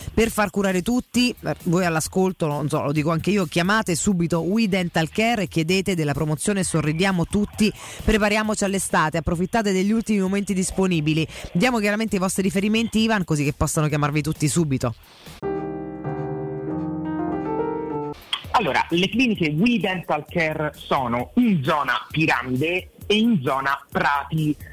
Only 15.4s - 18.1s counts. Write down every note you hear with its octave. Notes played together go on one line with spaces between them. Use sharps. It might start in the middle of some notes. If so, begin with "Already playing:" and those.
C2 C3 D#3 G4
G4
D2 C3 D#3 G4
F2 D#3
D#4
F4
C2 C3 D#3 G4
A4
A#4
D3 A4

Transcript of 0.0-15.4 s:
per far curare tutti. Voi all'ascolto, non so, lo dico anche io, chiamate subito We Dental Care e chiedete della promozione Sorridiamo tutti, prepariamoci all'estate, approfittate degli ultimi momenti disponibili. Diamo chiaramente i vostri riferimenti, Ivan, così che possano chiamarvi tutti subito.